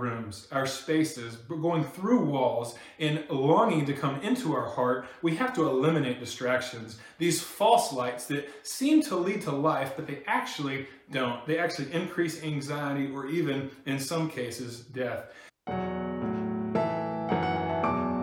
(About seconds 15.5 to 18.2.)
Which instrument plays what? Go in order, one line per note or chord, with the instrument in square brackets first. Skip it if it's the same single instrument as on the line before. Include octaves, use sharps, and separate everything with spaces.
[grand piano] E2 B2 F#3 F#5
A2 F#3
A2 E3 E5 A5
F#2 E3 F#5
F#5
F#5
E5 A5
E2 B2 F#3 A5 D6